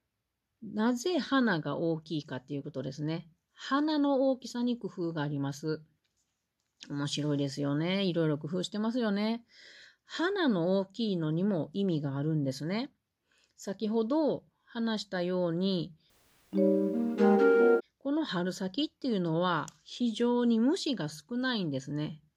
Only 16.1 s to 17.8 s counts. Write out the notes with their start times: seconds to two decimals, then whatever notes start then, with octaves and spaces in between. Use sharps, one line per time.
16.53 G3 D#4 G4 C#5
16.92 A#3
17.18 G#3 G4 A#4 G5
17.39 C#4 F#4 A#4
17.57 B3 F4 C#5 D#5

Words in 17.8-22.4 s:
この春先っていうのは非常に虫が少ないんですね。